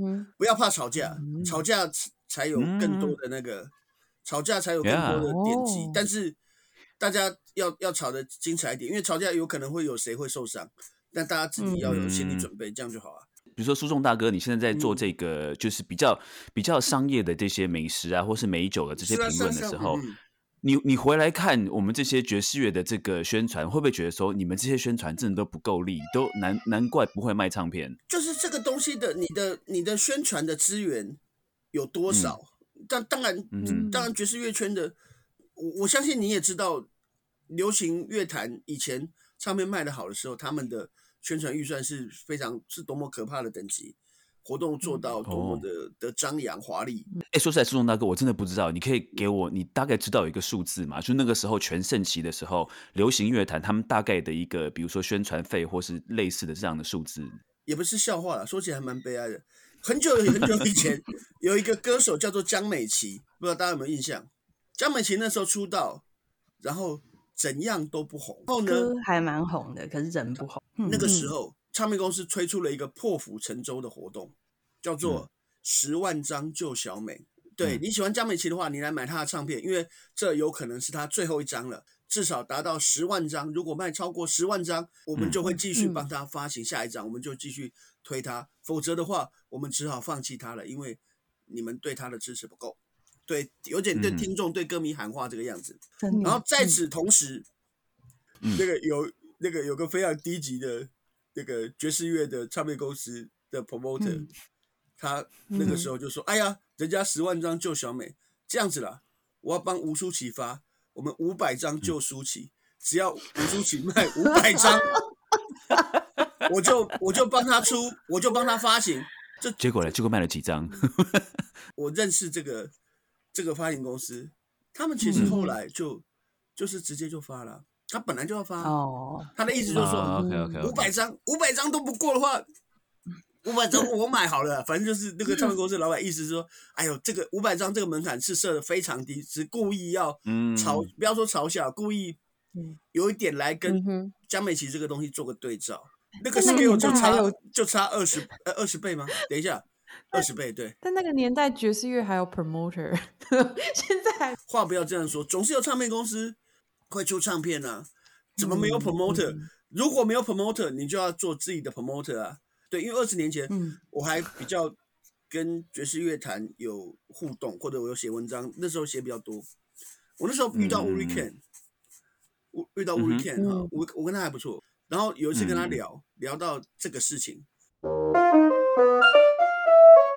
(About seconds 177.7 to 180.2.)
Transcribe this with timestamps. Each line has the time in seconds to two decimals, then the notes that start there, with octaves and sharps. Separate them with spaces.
177.84 D#2
178.15 F4
178.32 D#4
178.50 C5
178.77 B3
179.02 F6
179.14 D5
179.39 F5
179.66 E5
179.96 C#5